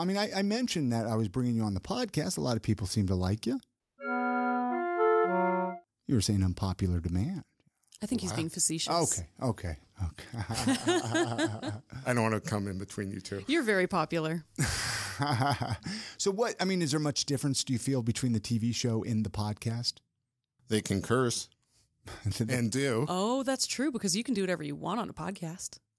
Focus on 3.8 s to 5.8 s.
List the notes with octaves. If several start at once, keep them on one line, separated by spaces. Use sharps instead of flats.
B3 G#4 C#5 F6
F4 F5
A4
F#3